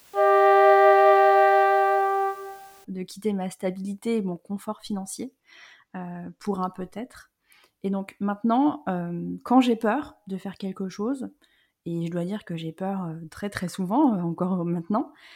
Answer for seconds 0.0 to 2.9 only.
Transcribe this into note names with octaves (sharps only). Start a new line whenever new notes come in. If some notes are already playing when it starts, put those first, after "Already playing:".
G4 D#5